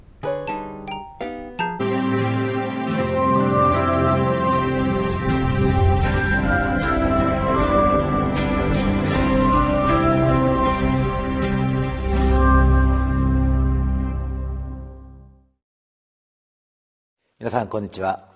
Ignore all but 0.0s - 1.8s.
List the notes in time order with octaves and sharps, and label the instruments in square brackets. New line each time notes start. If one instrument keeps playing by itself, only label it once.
[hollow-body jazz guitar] D3 [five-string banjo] G#4 B4 C#5
[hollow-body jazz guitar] D3 G3 D#4 [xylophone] A5
[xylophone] G5 A#5
[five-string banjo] B3 [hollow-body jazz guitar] D#4 G4 F5
[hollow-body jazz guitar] F3 G#4 [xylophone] A5 A#5 G6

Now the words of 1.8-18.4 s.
皆さんこんにちは。